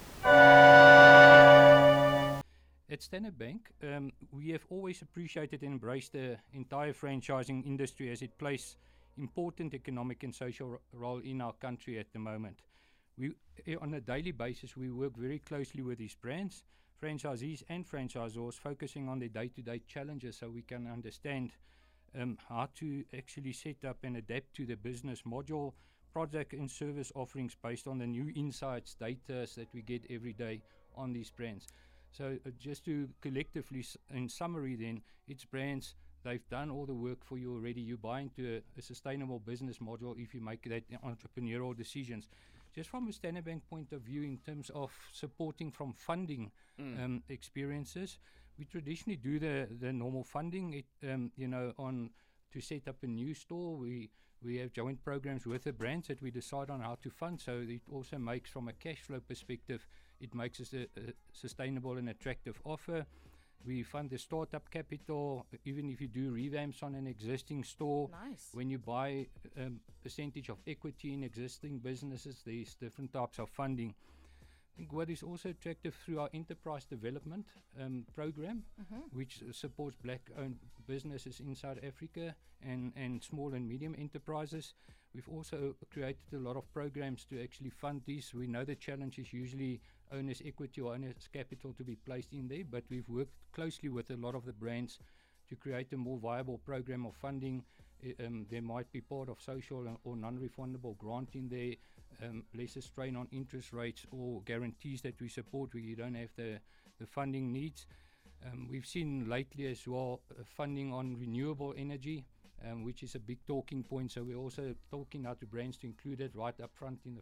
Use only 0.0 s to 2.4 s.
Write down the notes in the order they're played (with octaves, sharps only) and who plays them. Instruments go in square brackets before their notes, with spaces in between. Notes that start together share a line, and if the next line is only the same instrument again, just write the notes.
[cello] C#3 D5 [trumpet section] B4 F#5